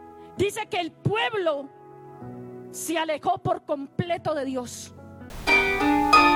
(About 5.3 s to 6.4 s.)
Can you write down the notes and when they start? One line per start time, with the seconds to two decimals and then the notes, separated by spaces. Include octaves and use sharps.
5.47 D#4 G4 D6
5.51 B3
5.80 D4 G#4
6.13 D4 F4 G#4 D#6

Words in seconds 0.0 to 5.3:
dice que el pueblo se alejó por completo de Dios.